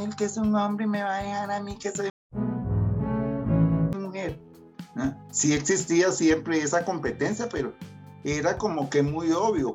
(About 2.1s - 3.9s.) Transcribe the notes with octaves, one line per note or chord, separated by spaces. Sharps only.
B1 G#3 A3 B3
B1 E2 G#2
C#3 A3 C#4
A1 B2 D#3 E3 C#4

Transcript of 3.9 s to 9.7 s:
mujer. Sí existía siempre esa competencia, pero era como que muy obvio,